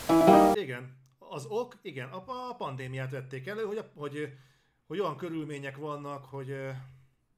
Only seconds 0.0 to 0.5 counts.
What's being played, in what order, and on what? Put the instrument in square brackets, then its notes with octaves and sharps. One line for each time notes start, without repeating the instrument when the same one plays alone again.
[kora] E3 [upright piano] E4
[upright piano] E4
[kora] G3 A#3
[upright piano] D#4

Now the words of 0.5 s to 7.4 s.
igen, az ok, igen, a, a pandémiát vették elő, hogy, hogy, hogy olyan körülmények vannak, hogy,